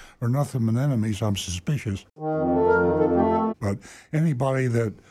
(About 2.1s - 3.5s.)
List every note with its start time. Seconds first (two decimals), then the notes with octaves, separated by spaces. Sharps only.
2.19 D#3
2.35 F2
2.51 A3
2.67 F2 A#4
2.83 D#3
2.99 F2 A4
3.15 A3 G4
3.32 A4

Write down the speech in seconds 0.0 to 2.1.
or nothing but enemies, I'm suspicious.